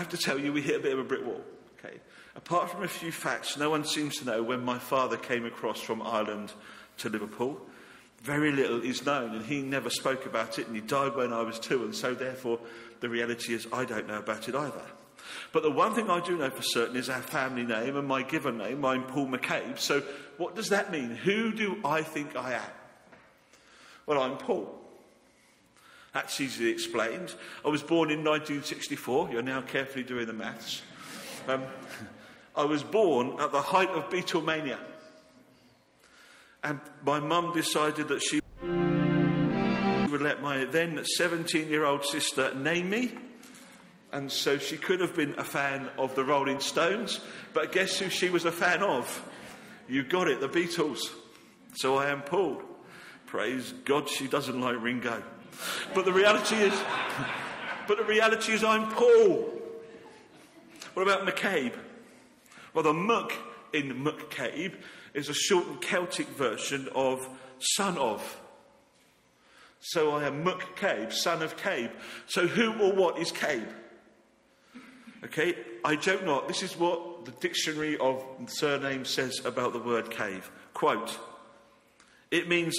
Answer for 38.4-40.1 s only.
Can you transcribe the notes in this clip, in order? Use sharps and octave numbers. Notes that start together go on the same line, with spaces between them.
D3 F3 C4 F4
C3 G3 A#3 E4 G4